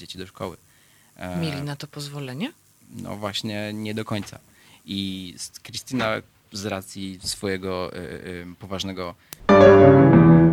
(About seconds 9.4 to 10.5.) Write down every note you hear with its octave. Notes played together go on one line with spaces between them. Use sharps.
G2 D5
C#5
G2
C#3
E3
E2
E3